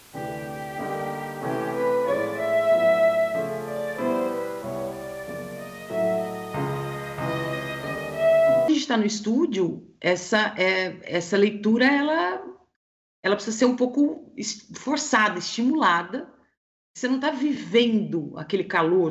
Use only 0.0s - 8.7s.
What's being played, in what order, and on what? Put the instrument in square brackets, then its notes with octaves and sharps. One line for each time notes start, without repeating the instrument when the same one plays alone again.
[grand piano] D2 C3 E3 A3 D4 [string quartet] G4
[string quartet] G4
[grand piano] D3 G3 A#3 D#4
[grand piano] C3 E3 A3 C#4 [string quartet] G4
[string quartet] B4
[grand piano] A2 F3 G#3 C#4 F4 [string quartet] D5
[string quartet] E5
[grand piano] A2 F#3 B3 D4 F4
C#3 F3 A3 C#4
[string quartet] D5
[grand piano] B2 G3 B3 E4 [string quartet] C5
[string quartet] B4
[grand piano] C2 B2 G3 [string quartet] C#5
[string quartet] D5
[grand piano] F#2 C#3 F3 A#3
[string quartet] D#5
[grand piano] A2 F#3 A3 [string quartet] E5
[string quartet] D#5
[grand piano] C#2 C#3 F3
[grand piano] C#2 C3 E3 [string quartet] D#5
[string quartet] D#5
[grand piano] D#2 D3 G3 A#3 C#4 [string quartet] D#5
[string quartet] E5
[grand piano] C3 D#3 G3 B3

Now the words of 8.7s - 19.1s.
gente está no estúdio, essa, é, essa leitura ela, ela precisa ser um pouco forçada, estimulada. Você não está vivendo aquele calor